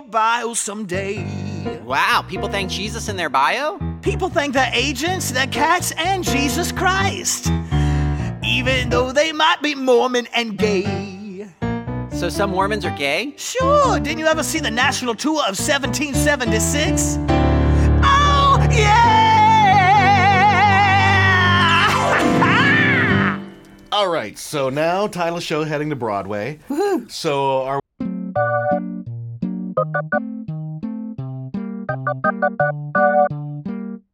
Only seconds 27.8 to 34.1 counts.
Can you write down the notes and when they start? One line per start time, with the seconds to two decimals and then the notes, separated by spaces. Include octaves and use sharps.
28.00 F#3 A3 C4
28.36 A#2 D5 F#5
28.71 F#3 A#3 D4
29.06 A#2
29.42 F#3 A#3 D4
29.77 D#3 C5 D#5
29.94 D5 F#5
30.12 A3 C4 D5 F#5
30.48 D#3
30.83 A3 C4
31.18 C3
31.54 G3 A#3
31.89 C3 D#5 G5
32.07 D5 F#5
32.24 G3 A#3 D#5 G5
32.42 D5 F#5
32.60 D3 D5 F#5
32.95 G3 A#3 D5 F#5
33.30 D3
33.65 G3 A#3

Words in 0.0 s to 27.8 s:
bio someday. Wow, people thank Jesus in their bio? People thank the agents, the cats, and Jesus Christ. Even though they might be Mormon and gay. So some Mormons are gay? Sure. Didn't you ever see the national tour of 1776? Oh, yeah! All right, so now title show heading to Broadway. So are